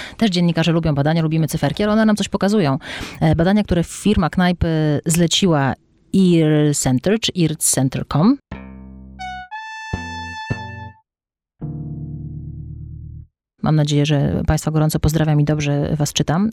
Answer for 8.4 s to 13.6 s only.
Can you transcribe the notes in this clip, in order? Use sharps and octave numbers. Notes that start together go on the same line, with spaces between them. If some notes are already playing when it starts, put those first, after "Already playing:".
C2 C3
F#5
A5
F2 B3
F#2 A#2
D#1 D3 E3 A#3